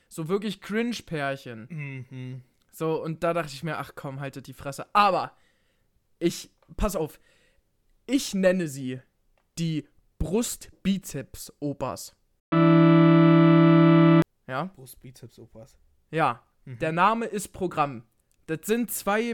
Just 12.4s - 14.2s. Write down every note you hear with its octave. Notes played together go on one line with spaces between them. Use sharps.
E3 D4 E4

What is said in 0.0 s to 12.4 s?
So wirklich Cringe-Pärchen. Mhm. So, und da dachte ich mir, ach komm, haltet die Fresse. Aber ich, pass auf, ich nenne sie die Brust-Bizeps-Opas.